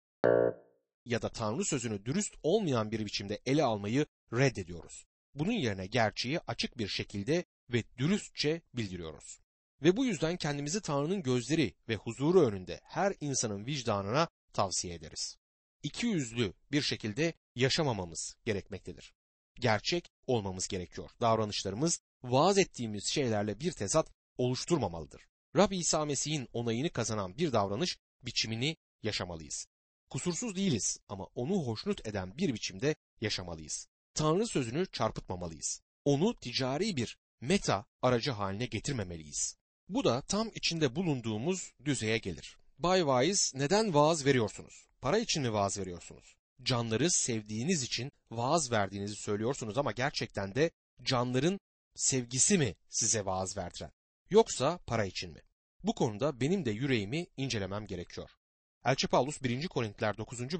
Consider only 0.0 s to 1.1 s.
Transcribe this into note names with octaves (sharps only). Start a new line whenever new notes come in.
A#1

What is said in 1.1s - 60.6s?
ya da Tanrı sözünü dürüst olmayan bir biçimde ele almayı reddediyoruz. Bunun yerine gerçeği açık bir şekilde ve dürüstçe bildiriyoruz. Ve bu yüzden kendimizi Tanrı'nın gözleri ve huzuru önünde her insanın vicdanına tavsiye ederiz. İki yüzlü bir şekilde yaşamamamız gerekmektedir. Gerçek olmamız gerekiyor. Davranışlarımız vaaz ettiğimiz şeylerle bir tezat oluşturmamalıdır. Rab İsa Mesih'in onayını kazanan bir davranış biçimini yaşamalıyız. Kusursuz değiliz ama onu hoşnut eden bir biçimde yaşamalıyız. Tanrı sözünü çarpıtmamalıyız. Onu ticari bir meta aracı haline getirmemeliyiz. Bu da tam içinde bulunduğumuz düzeye gelir. Bay Vaiz neden vaaz veriyorsunuz? Para için mi vaaz veriyorsunuz? Canları sevdiğiniz için vaaz verdiğinizi söylüyorsunuz ama gerçekten de canların sevgisi mi size vaaz verdiren? Yoksa para için mi? Bu konuda benim de yüreğimi incelemem gerekiyor. Elçi Paulus 1. Korintiler 9.